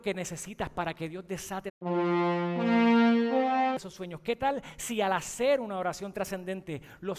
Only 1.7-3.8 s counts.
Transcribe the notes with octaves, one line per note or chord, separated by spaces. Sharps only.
F3
A#3
C4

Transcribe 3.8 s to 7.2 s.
esos sueños? ¿Qué tal si al hacer una oración trascendente los